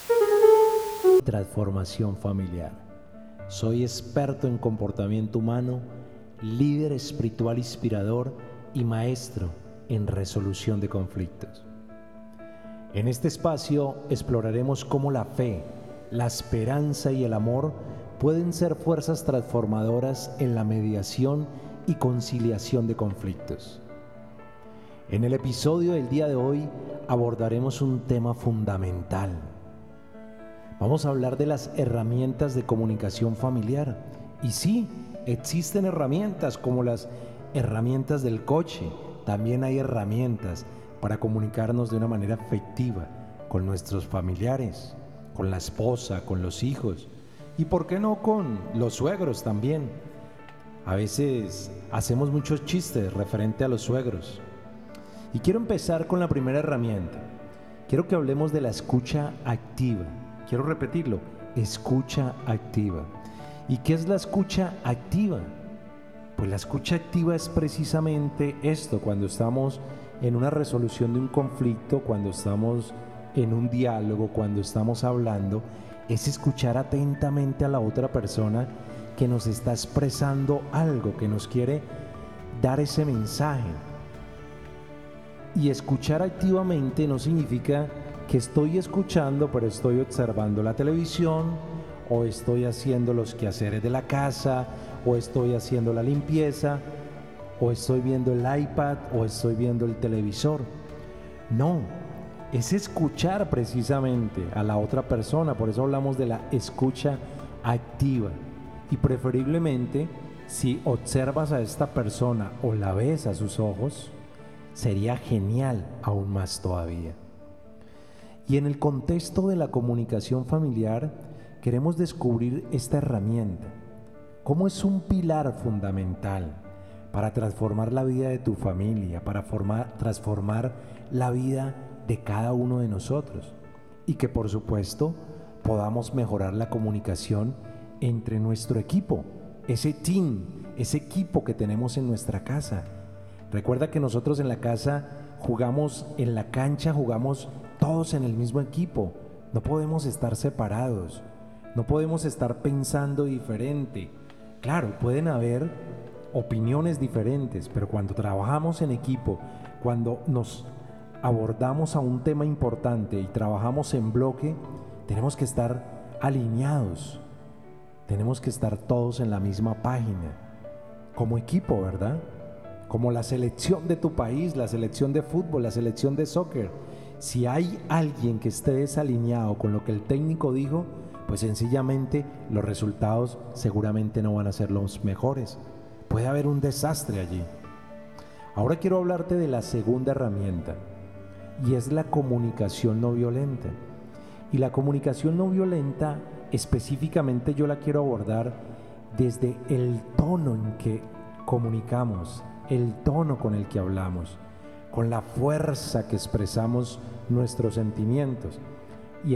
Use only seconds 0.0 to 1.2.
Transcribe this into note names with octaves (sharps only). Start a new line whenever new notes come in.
A#4
G#4
G#4
A4
F#4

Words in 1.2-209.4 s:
transformación familiar. Soy experto en comportamiento humano, líder espiritual inspirador y maestro en resolución de conflictos. En este espacio exploraremos cómo la fe, la esperanza y el amor pueden ser fuerzas transformadoras en la mediación y conciliación de conflictos. En el episodio del día de hoy abordaremos un tema fundamental. Vamos a hablar de las herramientas de comunicación familiar. Y sí, existen herramientas como las herramientas del coche. También hay herramientas para comunicarnos de una manera efectiva con nuestros familiares, con la esposa, con los hijos y, ¿por qué no, con los suegros también? A veces hacemos muchos chistes referente a los suegros. Y quiero empezar con la primera herramienta. Quiero que hablemos de la escucha activa. Quiero repetirlo, escucha activa. ¿Y qué es la escucha activa? Pues la escucha activa es precisamente esto, cuando estamos en una resolución de un conflicto, cuando estamos en un diálogo, cuando estamos hablando, es escuchar atentamente a la otra persona que nos está expresando algo, que nos quiere dar ese mensaje. Y escuchar activamente no significa que estoy escuchando, pero estoy observando la televisión, o estoy haciendo los quehaceres de la casa, o estoy haciendo la limpieza, o estoy viendo el iPad o estoy viendo el televisor. No, es escuchar precisamente a la otra persona, por eso hablamos de la escucha activa. Y preferiblemente, si observas a esta persona o la ves a sus ojos, sería genial aún más todavía. Y en el contexto de la comunicación familiar, queremos descubrir esta herramienta, cómo es un pilar fundamental para transformar la vida de tu familia, para formar, transformar la vida de cada uno de nosotros. Y que por supuesto podamos mejorar la comunicación entre nuestro equipo, ese team, ese equipo que tenemos en nuestra casa. Recuerda que nosotros en la casa jugamos en la cancha, jugamos todos en el mismo equipo. No podemos estar separados, no podemos estar pensando diferente. Claro, pueden haber opiniones diferentes, pero cuando trabajamos en equipo, cuando nos abordamos a un tema importante y trabajamos en bloque, tenemos que estar alineados, tenemos que estar todos en la misma página, como equipo, ¿verdad? Como la selección de tu país, la selección de fútbol, la selección de soccer. Si hay alguien que esté desalineado con lo que el técnico dijo, pues sencillamente los resultados seguramente no van a ser los mejores puede haber un desastre allí. Ahora quiero hablarte de la segunda herramienta y es la comunicación no violenta. Y la comunicación no violenta específicamente yo la quiero abordar desde el tono en que comunicamos, el tono con el que hablamos, con la fuerza que expresamos nuestros sentimientos. Y